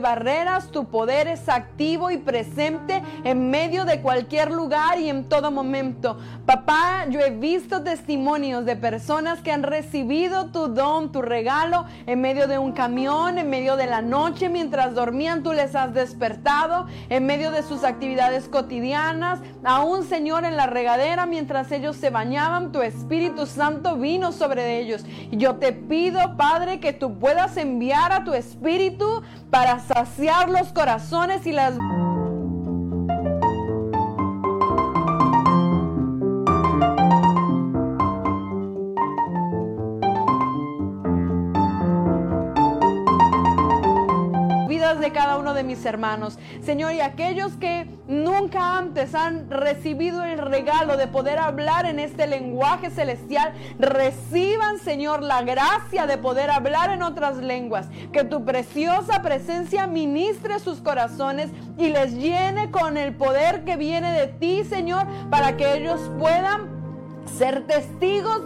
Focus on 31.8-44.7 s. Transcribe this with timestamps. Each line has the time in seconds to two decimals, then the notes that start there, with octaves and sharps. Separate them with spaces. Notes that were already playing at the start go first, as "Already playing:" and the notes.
Already playing: G2 A#5
31.90 F3
32.16 D2
32.41 F2
32.66 F2
32.92 F2
33.09 F5
33.17 F2
33.25 D5
33.42 A2 A#5
33.68 A2
33.93 G2 A5
34.18 G2 C6
34.44 G3 C6
34.61 C6
34.69 C2
34.78 C6
34.95 E3 C6
35.08 D6
35.20 C3 C6
35.33 A#5
35.45 F3 C6
35.71 E2
35.96 C3
36.21 G3
36.47 E2 D6
36.64 C6
36.72 D3
36.81 F5
36.98 F3 G5
37.11 A#5
37.23 F3 A#5
37.36 C6
37.49 C3
37.74 C2
38.00 G2 C6
38.25 G2 C6
38.51 G3
38.76 G3
38.97 A#5
39.01 D3 C6
39.18 A#5
39.27 F3
39.35 A5
39.52 A2
39.77 A2
40.02 G3 G5
40.15 A5
40.28 C3 C6
40.41 C6
40.54 D3
40.79 G2
41.05 F2
41.30 F2
41.55 G2 A5
41.81 F3
42.06 C2
42.31 C2
42.56 D3 A5
42.81 G3 A#5
43.07 F2 C6
43.20 A#5
43.32 F2 C6
43.45 A#5
43.58 D2 C6
43.70 A#5
43.83 G3 A5
43.96 A#5
44.09 F3 C6
44.34 F3 G5
44.50 G5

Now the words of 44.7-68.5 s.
vidas de cada uno de mis hermanos. Señor, y aquellos que nunca antes han recibido el regalo de poder hablar en este lenguaje celestial, reciban, Señor, la gracia de poder hablar en otras lenguas. Que tu preciosa presencia ministre sus corazones y les llene con el poder que viene de ti, Señor, para que ellos puedan ser testigos